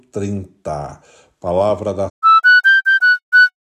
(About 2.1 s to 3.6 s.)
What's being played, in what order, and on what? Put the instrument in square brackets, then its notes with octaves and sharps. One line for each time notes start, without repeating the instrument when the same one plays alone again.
[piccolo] E6
F#6
G6
G6
F#6
F#6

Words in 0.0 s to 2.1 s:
trinta. Palavra da